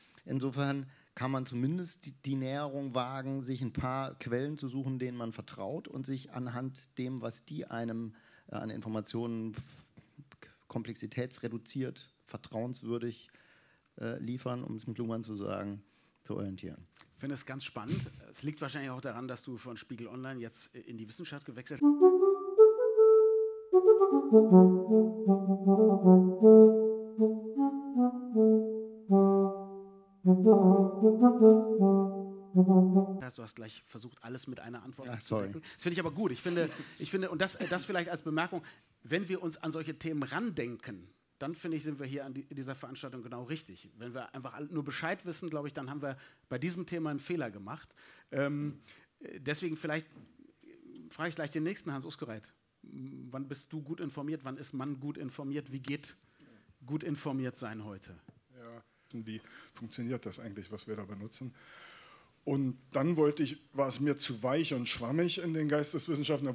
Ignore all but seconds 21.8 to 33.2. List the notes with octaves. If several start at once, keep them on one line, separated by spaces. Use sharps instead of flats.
D4
F#4
G4
A4
B4
A4
F#4
A4
G4
C#4
A3
F#3
A3
G3
G3
G3
A3
G3
F#3
A3
A3
C#4
B3
A3
G3
F#3
A3
G3
F#3
G3
A3
B3
A3
G3
F#3
G3
F#3
G3